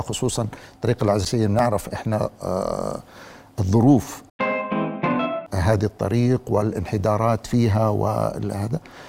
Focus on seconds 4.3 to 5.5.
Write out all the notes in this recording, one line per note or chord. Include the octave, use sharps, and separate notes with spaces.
G#3 C4 C5
E3 G#3 C4
F3 B3 D4 C5
E5